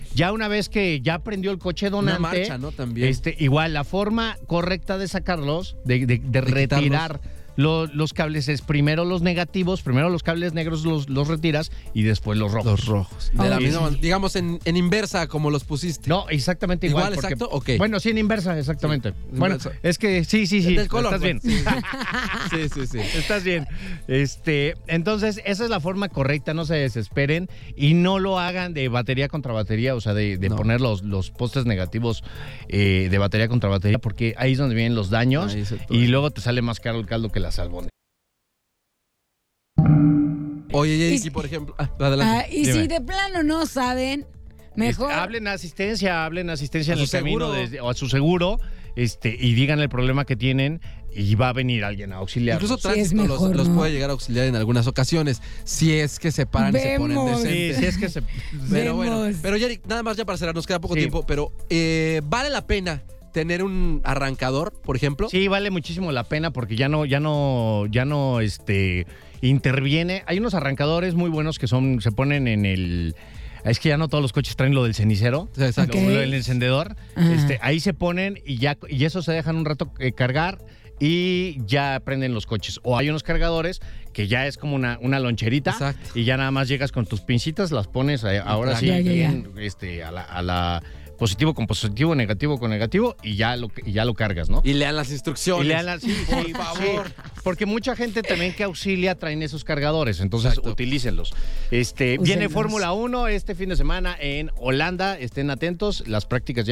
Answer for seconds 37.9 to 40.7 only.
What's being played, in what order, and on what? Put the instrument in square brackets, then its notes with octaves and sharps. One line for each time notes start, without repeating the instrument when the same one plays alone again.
[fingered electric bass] D#3
A#3
D4